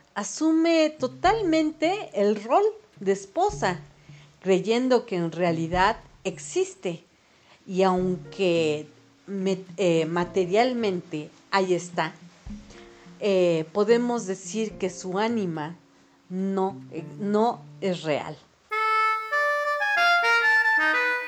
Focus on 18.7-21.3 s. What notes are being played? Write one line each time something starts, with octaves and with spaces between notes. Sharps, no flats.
A4
D5
D5
G#5
F5
A#4
A5
A5
D#4
B4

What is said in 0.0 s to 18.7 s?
asume totalmente el rol de esposa, creyendo que en realidad existe. Y aunque eh, materialmente ahí está, eh, podemos decir que su ánima no, eh, no es real,